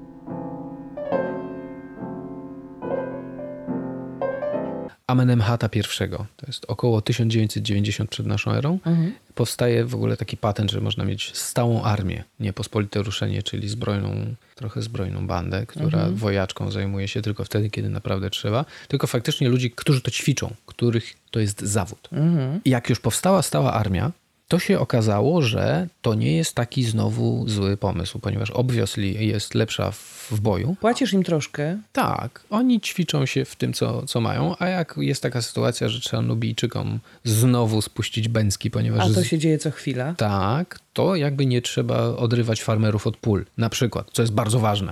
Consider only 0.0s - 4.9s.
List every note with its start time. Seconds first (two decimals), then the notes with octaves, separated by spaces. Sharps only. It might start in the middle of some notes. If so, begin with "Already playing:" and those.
Already playing: F2 C#3 E3
0.27 F2 C#3 E3
0.97 D5
1.05 C#5
1.11 F2 C#3 F#3 A3 C5
1.96 F2 C#3 F#3 A3
2.82 F2 C3 F3 A#3 B4
2.91 C5
2.98 B4
3.11 C#5
3.39 D5
3.68 F2 C3 F3 A#3
4.21 C5
4.31 C#5
4.42 D5
4.53 G2 E3 A3 C4 D#5